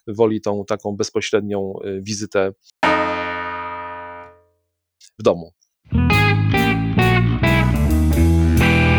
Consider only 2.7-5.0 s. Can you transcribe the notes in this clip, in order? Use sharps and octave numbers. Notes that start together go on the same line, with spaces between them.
F2 D#4